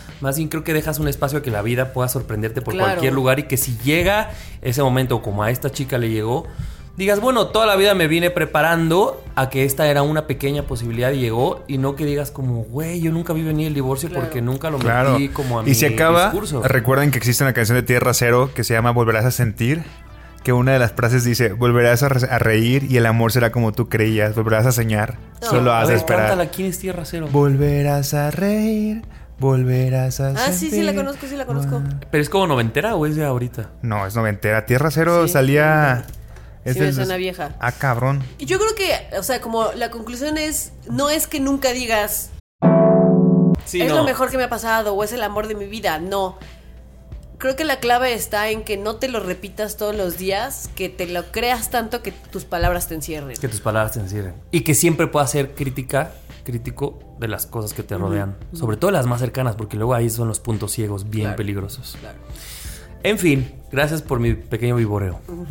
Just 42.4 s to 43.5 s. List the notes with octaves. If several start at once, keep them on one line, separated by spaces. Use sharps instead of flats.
E3 F#3 A3 B3 C4 E4